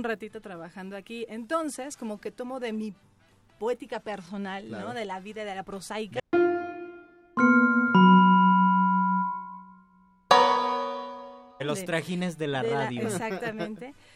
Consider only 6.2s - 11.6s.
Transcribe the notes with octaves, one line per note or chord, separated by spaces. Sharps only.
F4
A#3 B3 C6 F6 C#7
F#3 B5
B3 A#4 B4 C#5 B5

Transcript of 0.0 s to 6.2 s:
ratito trabajando aquí. Entonces, como que tomo de mi poética personal, Claro. ¿no? De la vida, de la prosaica.